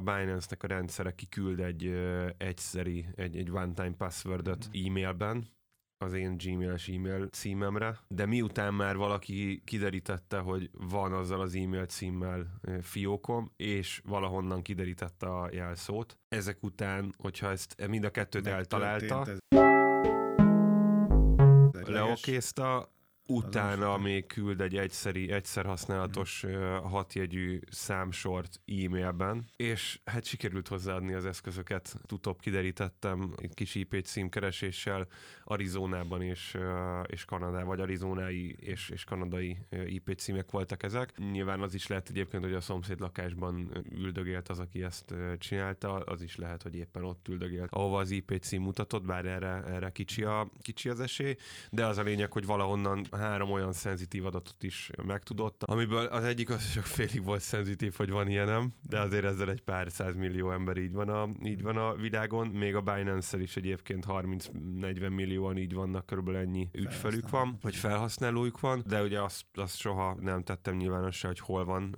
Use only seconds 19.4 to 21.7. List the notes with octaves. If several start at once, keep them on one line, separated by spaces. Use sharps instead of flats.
C#4 G4 E5
A4
E3 G#3
G#1
C#3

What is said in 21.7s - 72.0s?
leokézta, Utána még küld egy egyszeri, egyszer használatos mm. hatjegyű számsort e-mailben, és hát sikerült hozzáadni az eszközöket. Utóbb kiderítettem egy kis IP címkereséssel Arizonában és, és Kanadában, vagy arizonai és, és kanadai IP címek voltak ezek. Nyilván az is lehet egyébként, hogy a szomszéd lakásban üldögélt az, aki ezt csinálta, az is lehet, hogy éppen ott üldögélt, ahova az IP cím mutatott, bár erre, erre kicsi, a, kicsi az esély, de az a lényeg, hogy valahonnan három olyan szenzitív adatot is megtudott, amiből az egyik az csak félig volt szenzitív, hogy van ilyenem, de azért ezzel egy pár millió ember így van a, így van a világon, még a Binance-el is egyébként 30-40 millióan így vannak, körülbelül ennyi ügyfelük van, vagy felhasználójuk van, de ugye azt, azt soha nem tettem nyilvánossá, hogy hol van,